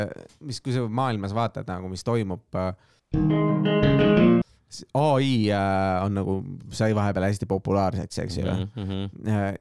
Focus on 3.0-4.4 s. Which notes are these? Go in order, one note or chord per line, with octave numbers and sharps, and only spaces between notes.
C2 D#3
G#3
C2
G#3
C#3 G#3
D#3 G#3
A#2 F3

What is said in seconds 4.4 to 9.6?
ai äh, on nagu, sai vahepeal hästi populaarseks, eks ju Mhm, mhm.